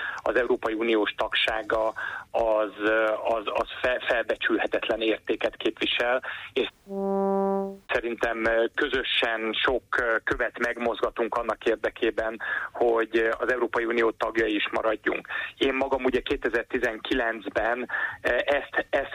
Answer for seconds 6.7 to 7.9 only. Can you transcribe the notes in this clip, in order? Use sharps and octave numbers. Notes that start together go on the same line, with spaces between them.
G3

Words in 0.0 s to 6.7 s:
az Európai Uniós tagsága az, az, az fel, felbecsülhetetlen értéket képvisel, és